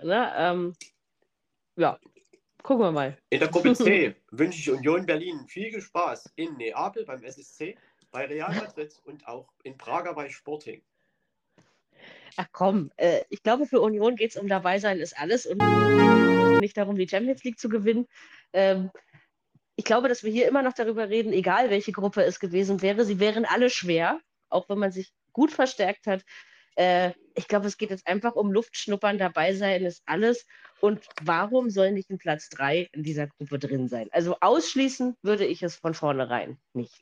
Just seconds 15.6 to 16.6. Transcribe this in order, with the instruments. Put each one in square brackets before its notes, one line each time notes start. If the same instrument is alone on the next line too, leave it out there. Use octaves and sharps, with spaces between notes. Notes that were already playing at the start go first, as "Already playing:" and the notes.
Already playing: [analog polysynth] A2 F#3 A3 C#4 F4 [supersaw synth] G#4
[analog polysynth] A2 F#3 A3 C#4 F4 [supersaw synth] A#4